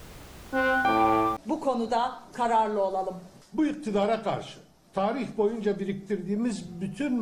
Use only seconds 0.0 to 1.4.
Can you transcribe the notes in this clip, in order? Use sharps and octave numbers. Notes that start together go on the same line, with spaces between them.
C4 F#6
A2 G5 D6